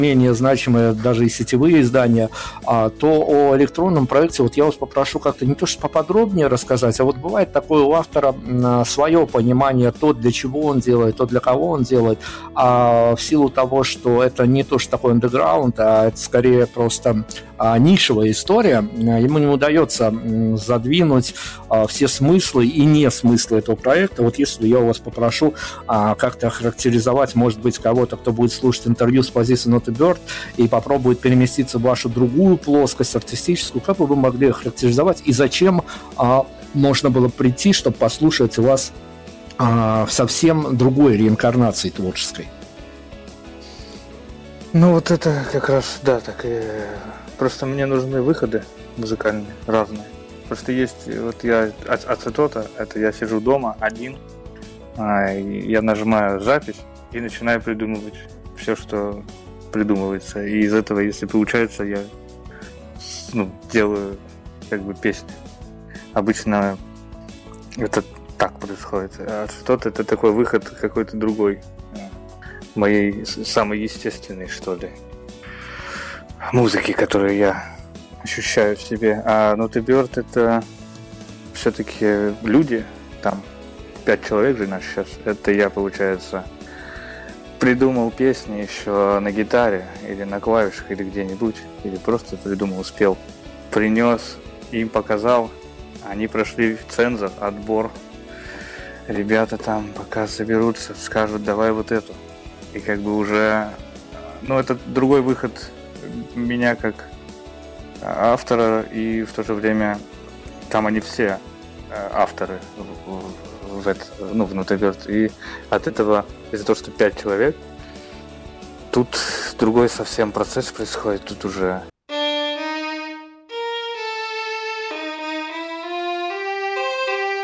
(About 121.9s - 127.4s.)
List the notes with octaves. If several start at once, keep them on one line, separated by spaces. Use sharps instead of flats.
D4
D#4
A#4
A4
D#4
D#4
E4
F4
G4
C5
G4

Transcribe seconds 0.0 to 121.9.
менее значимые даже и сетевые издания, а, то о электронном проекте вот я вас попрошу как-то не то что поподробнее рассказать, а вот бывает такое у автора свое понимание, то, для чего он делает, то, для кого он делает, а в силу того, что это не то, что такой андеграунд, а это скорее просто нишевая история, ему не удается задвинуть а, все смыслы и не смыслы этого проекта. Вот если я у вас попрошу а, как-то охарактеризовать, может быть, кого-то, кто будет слушать интервью с позиции Ноты Бёрд и попробует переместиться в вашу другую плоскость артистическую, как бы вы могли охарактеризовать и зачем а, можно было прийти, чтобы послушать вас в совсем другой реинкарнации творческой? Ну вот это как раз, да, так и просто мне нужны выходы музыкальные разные. Просто есть, вот я ацетота, это я сижу дома один, а, я нажимаю запись и начинаю придумывать все, что придумывается. И из этого, если получается, я ну, делаю как бы песни. Обычно это так происходит. А ацетот это такой выход какой-то другой. Моей самый естественный, что ли. Музыки, которую я ощущаю в себе. А Ноты Бёрд это все-таки люди, там пять человек же нас сейчас. Это я, получается, придумал песни еще на гитаре или на клавишах или где-нибудь, или просто придумал, спел, принес, им показал, они прошли цензор, отбор. Ребята там пока соберутся, скажут, давай вот эту. И как бы уже, ну это другой выход меня как автора, и в то же время там они все э, авторы в, в, это, ну, в Нотеберт. И от этого, из-за того, что пять человек, тут другой совсем процесс происходит. Тут уже